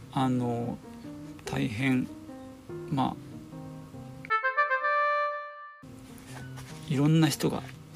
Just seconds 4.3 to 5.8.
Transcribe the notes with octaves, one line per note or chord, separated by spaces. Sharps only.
A4
C5
D5
C5
D5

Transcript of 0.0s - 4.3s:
ああの大変まあ